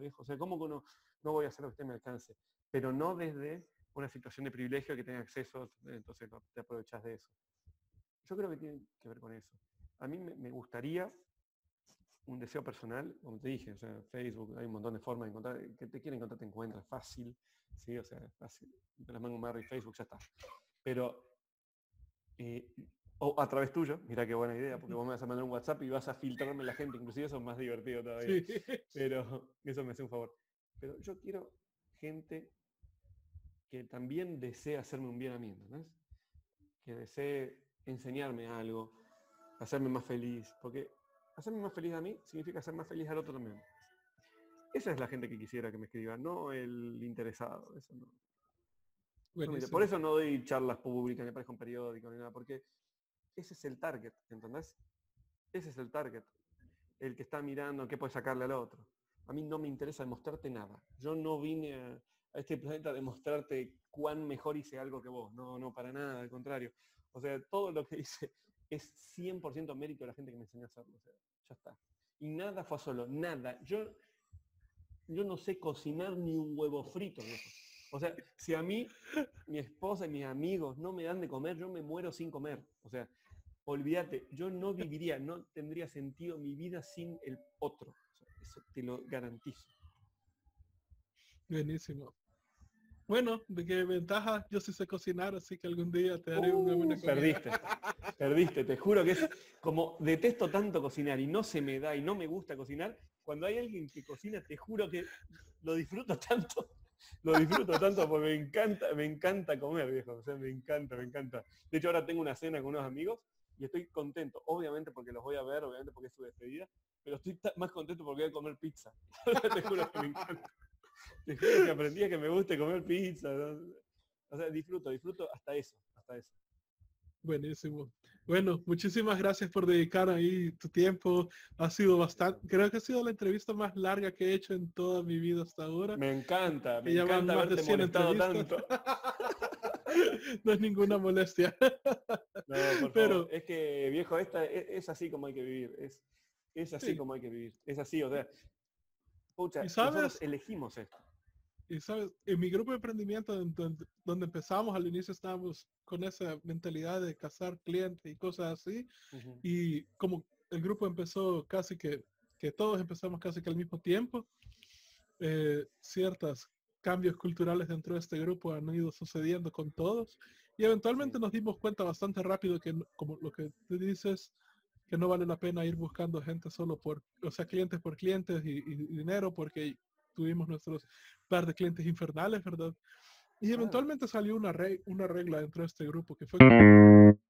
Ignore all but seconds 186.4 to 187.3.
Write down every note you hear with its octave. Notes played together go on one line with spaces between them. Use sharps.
C3
A#2
G#2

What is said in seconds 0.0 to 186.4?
viejo. O sea, ¿cómo que no, no voy a hacer lo que esté me alcance? Pero no desde una situación de privilegio que tenga acceso, entonces te aprovechas de eso. Yo creo que tiene que ver con eso. A mí me gustaría un deseo personal, como te dije, o sea, Facebook, hay un montón de formas de encontrar, que te quieren encontrar, te encuentras fácil, ¿sí? O sea, fácil, te las mango y Facebook, ya está. Pero, eh, o a través tuyo, mira qué buena idea, porque vos me vas a mandar un WhatsApp y vas a filtrarme la gente, inclusive eso es más divertido todavía. Pero eso me hace un favor. Pero yo quiero gente que también desee hacerme un bien a mí, Que desee enseñarme algo, hacerme más feliz, porque hacerme más feliz a mí significa hacer más feliz al otro también. Esa es la gente que quisiera que me escriba, no el interesado. Eso no. por eso no doy charlas públicas, ni aparezco en periódico, ni nada, porque ese es el target, ¿entendés? Ese es el target. El que está mirando qué puede sacarle al otro. A mí no me interesa demostrarte nada. Yo no vine a, este planeta a demostrarte cuán mejor hice algo que vos. No, no, para nada, al contrario. O sea, todo lo que hice es 100% mérito de la gente que me enseñó a hacerlo. ya está. Y nada fue solo, nada. Yo, yo no sé cocinar ni un huevo frito. O sea, si a mí, mi esposa y mis amigos no me dan de comer, yo me muero sin comer. O sea, olvídate, yo no viviría, no tendría sentido mi vida sin el otro. eso te lo garantizo. Buenísimo. Bueno, de qué ventaja, yo sí sé cocinar, así que algún día te daré una buena uh, comida. Perdiste, perdiste, te juro que es como detesto tanto cocinar y no se me da y no me gusta cocinar. Cuando hay alguien que cocina, te juro que lo disfruto tanto, lo disfruto tanto porque me encanta, me encanta comer, viejo. O sea, me encanta, me encanta. De hecho, ahora tengo una cena con unos amigos y estoy contento, obviamente porque los voy a ver, obviamente porque es su despedida, pero estoy más contento porque voy a comer pizza. te juro que me encanta. Te juro que aprendí a que me guste comer pizza. O sea, disfruto, disfruto hasta eso, hasta eso. Buenísimo. Bueno, muchísimas gracias por dedicar ahí tu tiempo. Ha sido bastante, creo que ha sido la entrevista más larga que he hecho en toda mi vida hasta ahora. Me encanta, me encanta haberte molestado tanto. no es ninguna molestia. no, Pero es que viejo, esta es, así como hay que vivir. Es, es así como hay que vivir. Es así, o sea, Pucha, ¿Y sabes? nosotros elegimos esto. Y sabes, en mi grupo de emprendimiento donde, empezamos al inicio estábamos con esa mentalidad de cazar clientes y cosas así. Y como el grupo empezó casi que, que todos empezamos casi que al mismo tiempo, eh, ciertos cambios culturales dentro de este grupo han ido sucediendo con todos. Y eventualmente nos dimos cuenta bastante rápido que, como lo que tú dices, que no vale la pena ir buscando gente solo por, o sea, clientes por clientes y, dinero porque tuvimos nuestros par de clientes infernales, ¿verdad? Y eventualmente salió una, una regla dentro de este grupo que fue